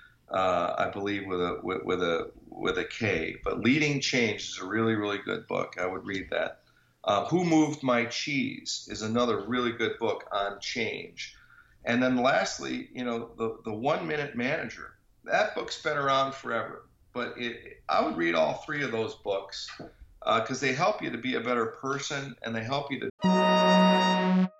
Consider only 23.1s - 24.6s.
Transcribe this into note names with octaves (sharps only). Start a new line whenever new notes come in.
A2 F#3 B3 D#5 A#5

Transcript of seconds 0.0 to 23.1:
uh, I believe with a with, with, a with a K. But Leading Change is a really really good book. I would read that. Uh, Who Moved My Cheese is another really good book on change. And then lastly, you know, the the One Minute Manager. That book's been around forever, but it, I would read all three of those books because uh, they help you to be a better person and they help you to